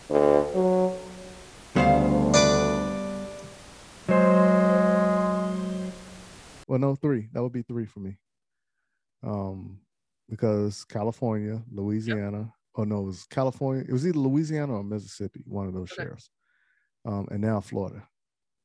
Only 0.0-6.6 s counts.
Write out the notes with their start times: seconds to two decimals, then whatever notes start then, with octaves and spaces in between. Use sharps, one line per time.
0.10 D2
0.54 F#3
1.76 D2 C#3 G3 B3 C5 F5
2.34 D4 B4 D6
4.09 F#3 G#3 C5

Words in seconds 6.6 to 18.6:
Well, no, three. That would be three for me. Um, because California, Louisiana, oh no, it was California. It was either Louisiana or Mississippi, one of those Okay. sheriffs. Um, and now Florida.